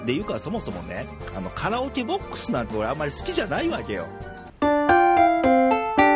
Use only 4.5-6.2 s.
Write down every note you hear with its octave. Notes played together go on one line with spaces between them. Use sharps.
D4 D5
F4 G5
E4 F5
C4 F5
A4
D4 G4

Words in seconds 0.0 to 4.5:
でいうかそもそもねあのカラオケボックスなんて俺あんまり好きじゃないわけよ。